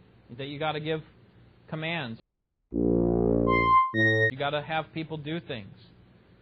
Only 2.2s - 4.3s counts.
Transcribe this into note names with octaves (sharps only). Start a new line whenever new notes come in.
A#1
C6
A2 A#6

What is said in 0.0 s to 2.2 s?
That you got to give commands.